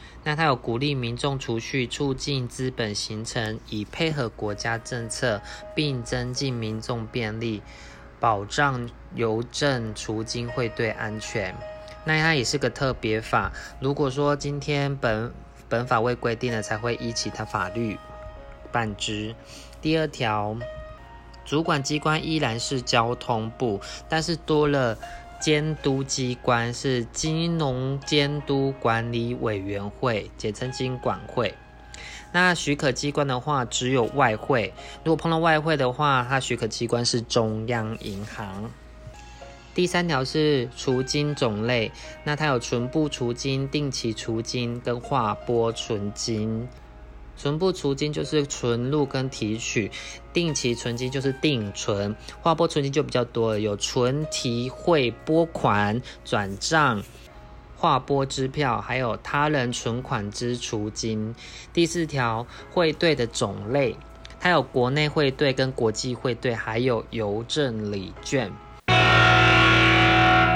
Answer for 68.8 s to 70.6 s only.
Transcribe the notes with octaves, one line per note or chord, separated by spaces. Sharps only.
A#1 E4 F#4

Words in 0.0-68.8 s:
那它有鼓励民众储蓄，促进资本形成，以配合国家政策，并增进民众便利，保障邮政储金汇兑安全。那它也是个特别法。如果说今天本本法未规定了，才会依其他法律办之。第二条，主管机关依然是交通部，但是多了。监督机关是金融监督管理委员会，简称金管会。那许可机关的话，只有外汇。如果碰到外汇的话，它许可机关是中央银行。第三条是除金种类，那它有存部除金、定期除金跟划拨存金。存部储金就是存入跟提取，定期存金就是定存，划拨存金就比较多了，有存、提、汇、拨款、转账、划拨支票，还有他人存款之储金。第四条汇兑的种类，它有国内汇兑跟国际汇兑，还有邮政礼券。